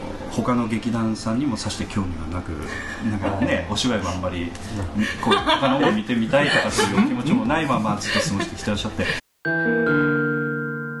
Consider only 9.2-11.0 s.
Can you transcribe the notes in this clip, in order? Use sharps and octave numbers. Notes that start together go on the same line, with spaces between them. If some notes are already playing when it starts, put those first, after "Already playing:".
E3 G6
A#3
D3 F6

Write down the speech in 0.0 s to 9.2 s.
他の劇団さんにもさして興味がなくなんかねお芝居もあんまりこう他の方を見てみたいとかそういうお気持ちもないままずっと過ごしてきてらっしゃって